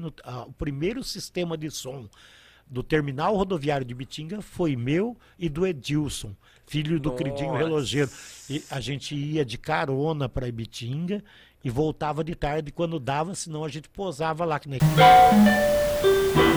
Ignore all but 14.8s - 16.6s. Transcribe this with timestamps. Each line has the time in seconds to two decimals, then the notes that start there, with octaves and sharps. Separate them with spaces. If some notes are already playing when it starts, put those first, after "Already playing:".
14.81 D#3
14.98 A#4 C5 F#5 B5
15.32 G#3
15.46 D5
16.04 G4
16.35 D#2 E4 G4 B4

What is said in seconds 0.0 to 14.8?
No, o primeiro sistema de som do terminal rodoviário de Bitinga foi meu e do Edilson, filho do Nossa. Cridinho Relogeiro. E a gente ia de carona para Ibitinga e voltava de tarde quando dava, senão a gente posava lá,